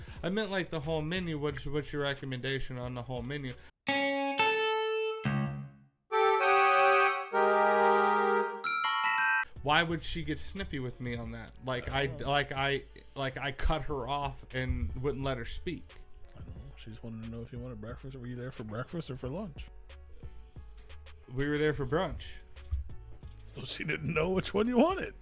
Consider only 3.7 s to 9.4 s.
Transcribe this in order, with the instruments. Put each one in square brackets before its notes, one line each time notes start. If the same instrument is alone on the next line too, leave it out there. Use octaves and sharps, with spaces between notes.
[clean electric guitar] C#4
A4
C#2
[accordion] G4 A4 D6
G4 C#5 F#5 G5 D#6 E6
G#3 G4 A#4
[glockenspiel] E6 F6 D7
A5 B5 C#6 A#6 C7 F#7
A5 B5 A#6 B6 E7
G6 D#7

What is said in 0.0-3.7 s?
I meant like the whole menu. What's what's your recommendation on the whole menu?